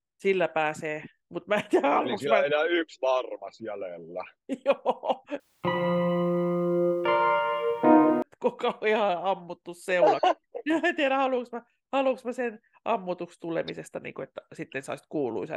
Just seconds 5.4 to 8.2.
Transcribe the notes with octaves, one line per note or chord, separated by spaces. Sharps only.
F3 B5
A#4 D5 C6
B3 D#4 F4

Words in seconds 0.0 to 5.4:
Sillä pääsee, mutta mä en tiedä, Eli sillä mä... enää yksi varmas jäljellä. Joo,